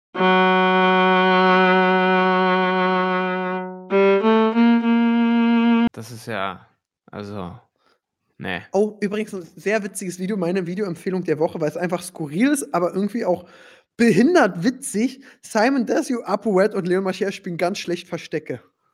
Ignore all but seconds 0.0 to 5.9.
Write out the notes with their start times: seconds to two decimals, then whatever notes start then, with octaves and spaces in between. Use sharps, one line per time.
0.17 F#3
3.91 G3
4.23 A3
4.54 A#3
4.84 A#3